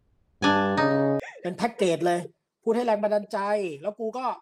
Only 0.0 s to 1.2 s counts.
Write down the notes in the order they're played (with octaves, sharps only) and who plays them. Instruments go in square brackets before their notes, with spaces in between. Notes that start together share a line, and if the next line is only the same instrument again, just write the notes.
[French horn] G2 [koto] D4 G#5
[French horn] C#3 [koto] D#4